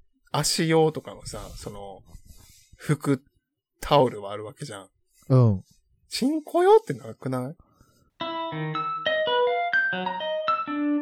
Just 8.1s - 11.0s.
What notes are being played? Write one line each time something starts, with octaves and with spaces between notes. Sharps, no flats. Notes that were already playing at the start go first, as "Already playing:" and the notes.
E4
D#3
E6
D#5
B4
F5
G6
F#3
A#5
D#5
E6
D4